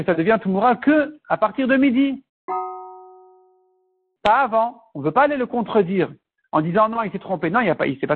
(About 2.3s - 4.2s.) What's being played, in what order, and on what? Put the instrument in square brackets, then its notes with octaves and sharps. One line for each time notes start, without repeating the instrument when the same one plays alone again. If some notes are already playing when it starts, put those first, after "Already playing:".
[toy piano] F#4 F#5 A#5 D#6